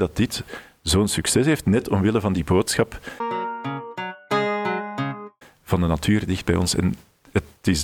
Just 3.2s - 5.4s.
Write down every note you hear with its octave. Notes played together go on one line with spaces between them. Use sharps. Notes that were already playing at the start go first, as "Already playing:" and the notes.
Already playing: A#3 A#4
F#3
C#3
F#3
C#3 G#3 G#4
F#3
C#3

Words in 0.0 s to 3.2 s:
dat dit zo'n succes heeft, net omwille van die boodschap